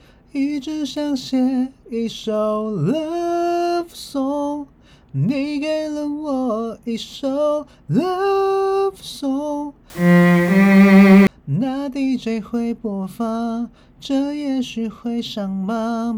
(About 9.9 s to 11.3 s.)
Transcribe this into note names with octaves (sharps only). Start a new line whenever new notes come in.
F3
G3